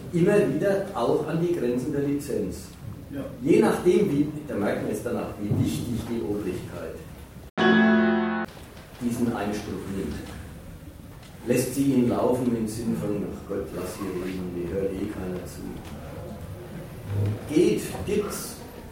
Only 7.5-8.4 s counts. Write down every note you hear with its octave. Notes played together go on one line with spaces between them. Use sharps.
F2 A3 F#4 G#6 F#7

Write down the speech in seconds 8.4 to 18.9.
diesen Einspruch nimmt. Lässt sie ihn laufen im Sinn von, ach Gott, lass sie reden, die hört eh keiner zu. Geht, gibt's.